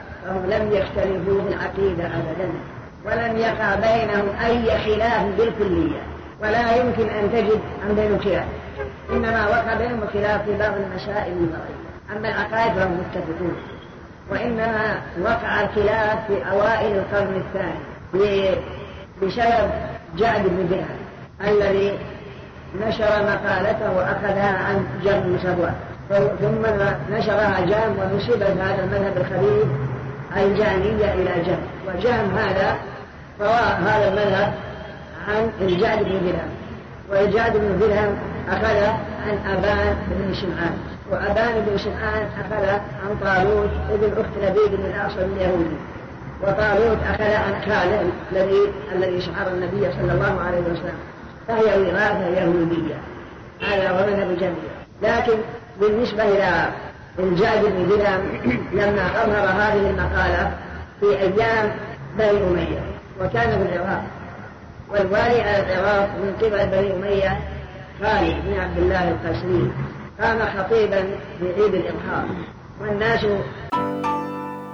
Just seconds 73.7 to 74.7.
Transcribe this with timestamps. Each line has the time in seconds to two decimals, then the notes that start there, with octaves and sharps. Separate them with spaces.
73.72 G2 D3 B3 D4 B5 E6
74.04 A5 D6